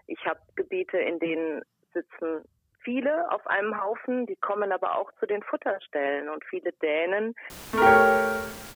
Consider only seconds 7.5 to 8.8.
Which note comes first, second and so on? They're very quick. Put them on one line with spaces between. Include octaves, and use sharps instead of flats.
A3 A#4 G4 C#5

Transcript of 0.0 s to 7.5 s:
Ich habe Gebiete, in denen sitzen viele auf einem Haufen, die kommen aber auch zu den Futterstellen und viele Dänen,